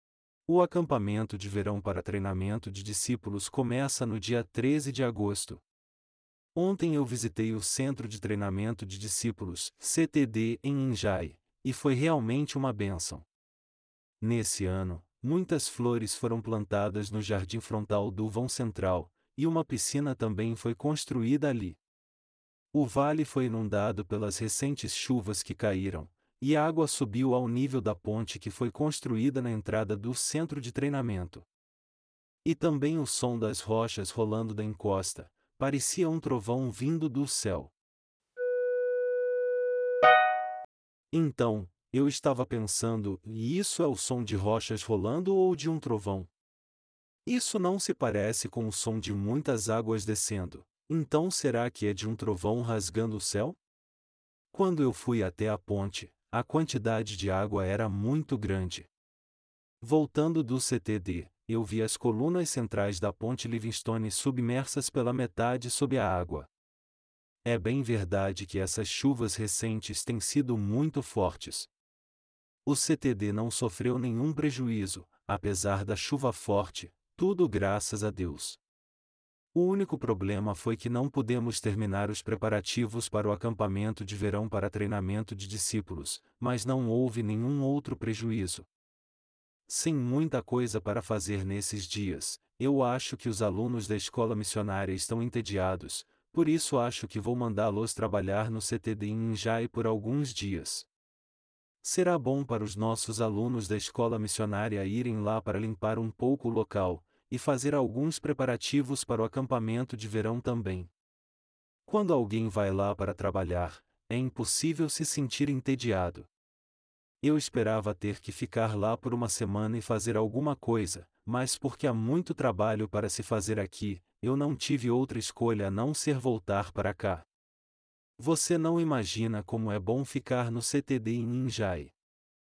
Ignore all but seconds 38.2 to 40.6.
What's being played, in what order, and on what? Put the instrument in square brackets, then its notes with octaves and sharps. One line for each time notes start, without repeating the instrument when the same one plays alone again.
[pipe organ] B4
[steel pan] D#5 F#5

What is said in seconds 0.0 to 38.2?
O acampamento de verão para treinamento de discípulos começa no dia 13 de agosto. Ontem eu visitei o Centro de Treinamento de Discípulos, CTD, em Injai, e foi realmente uma bênção. Nesse ano, muitas flores foram plantadas no jardim frontal do vão central, e uma piscina também foi construída ali. O vale foi inundado pelas recentes chuvas que caíram, e a água subiu ao nível da ponte que foi construída na entrada do centro de treinamento. E também o som das rochas rolando da encosta, parecia um trovão vindo do céu.